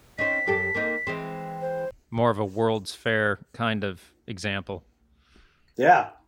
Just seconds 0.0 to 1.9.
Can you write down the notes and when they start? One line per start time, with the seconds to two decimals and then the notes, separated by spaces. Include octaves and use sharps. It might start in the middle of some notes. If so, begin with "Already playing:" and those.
0.18 C4 C#4 D#4 B6
0.47 F#2 G4 A4
0.74 A#3 C4 D#4
1.07 E3 G#3 C4
1.61 C5